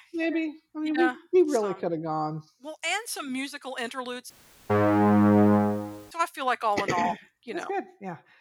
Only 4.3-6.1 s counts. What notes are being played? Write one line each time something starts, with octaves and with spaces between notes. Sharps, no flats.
G#2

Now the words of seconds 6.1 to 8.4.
So I feel like all in all, you know. good. Yeah.